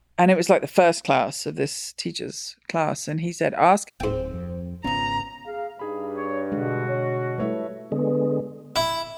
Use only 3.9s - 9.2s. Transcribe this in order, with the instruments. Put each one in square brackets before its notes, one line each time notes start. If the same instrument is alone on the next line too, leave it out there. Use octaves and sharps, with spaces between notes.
[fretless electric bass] D1 [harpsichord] G#2 G5 [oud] C4 C5
[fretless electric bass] F2
[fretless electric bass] G#1 B3 C#4 [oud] C#3 F4 [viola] A#5
[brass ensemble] G#4 F5
[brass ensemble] G2 [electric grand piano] D#4 G#4 B5
[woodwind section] C#5
[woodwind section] B2 F#4 [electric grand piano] D3 [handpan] G#3
[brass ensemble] C#5
[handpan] G3 A3 E4 [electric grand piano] B4 C#5 E5
[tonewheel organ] D3 G#3 [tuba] B3
[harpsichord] E4